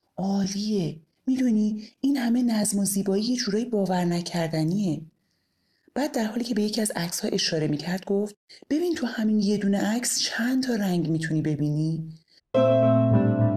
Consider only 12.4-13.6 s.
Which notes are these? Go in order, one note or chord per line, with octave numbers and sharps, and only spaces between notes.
A#2 A3 C4 C5 E5
A#2 A3 C4
A2 G3 D4
A2 G3